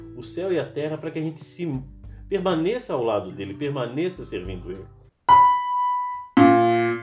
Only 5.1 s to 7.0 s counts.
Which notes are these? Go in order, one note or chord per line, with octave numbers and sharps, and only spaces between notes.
B5
A#2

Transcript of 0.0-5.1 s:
o céu e a terra para que a gente se permaneça ao lado dele, permaneça servindo Ele,